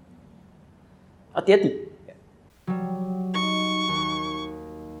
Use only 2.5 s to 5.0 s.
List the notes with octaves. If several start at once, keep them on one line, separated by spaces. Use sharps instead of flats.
F#3 G3
D#4 C#6
D#2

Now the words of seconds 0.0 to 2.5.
Hati-hati.